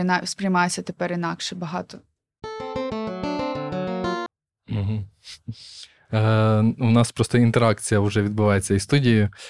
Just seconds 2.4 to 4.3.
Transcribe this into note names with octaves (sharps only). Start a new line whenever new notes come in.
A4
C4
C4
A3
F#3
D4
C4
D3
F#3
A#3
F4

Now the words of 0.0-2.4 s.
сприймаються тепер інакше багато.